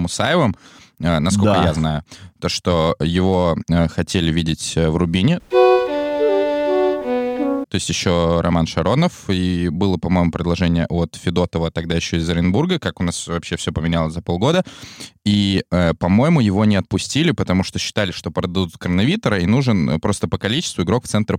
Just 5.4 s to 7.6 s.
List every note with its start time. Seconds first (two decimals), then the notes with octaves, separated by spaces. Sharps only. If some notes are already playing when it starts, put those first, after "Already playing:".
5.52 F#4 B4
5.90 D4
6.19 A4
6.28 G4
6.66 F#4
7.04 B3
7.38 D4
7.43 C#4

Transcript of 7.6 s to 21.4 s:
то есть еще Роман Шаронов, и было, по-моему, предложение от Федотова тогда еще из Оренбурга, как у нас вообще все поменялось за полгода, и, э, по-моему, его не отпустили, потому что считали, что продадут Кроновитера, и нужен просто по количеству игрок в центр